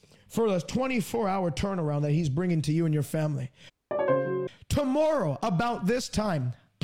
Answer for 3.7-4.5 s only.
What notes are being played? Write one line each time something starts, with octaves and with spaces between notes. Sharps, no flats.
D5
C#5
C#3 C5
F#3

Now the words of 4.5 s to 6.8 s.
Tomorrow, about this time,